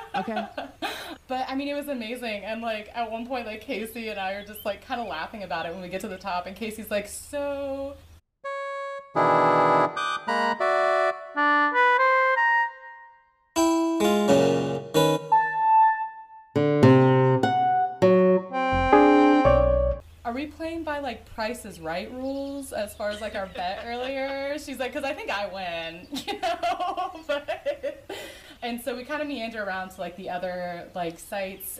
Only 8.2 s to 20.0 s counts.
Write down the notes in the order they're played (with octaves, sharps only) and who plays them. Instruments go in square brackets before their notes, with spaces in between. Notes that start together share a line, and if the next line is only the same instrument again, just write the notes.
[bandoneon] C#5
B2 D#3 E3 D4 E4 G#4
D6 D#6 F#6 G6
G#3 A#3 A#5 B5 F#6
F#4 D5 E5
[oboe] D4
B4
C5
A#5
[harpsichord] E4 G5
G#3 F4
F#2 A#2 C#3 F#3
D#3 C#4 B4
[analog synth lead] A5
[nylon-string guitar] D3
C3
F#5
F#3
[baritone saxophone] C4
[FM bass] F1
[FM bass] D4 [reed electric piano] G#4
[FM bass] B1 [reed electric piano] C#5 D5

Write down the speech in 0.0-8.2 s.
Okay. but I mean, it was amazing. And like at one point, like Casey and I are just like kind of laughing about it when we get to the top, and Casey's like, so.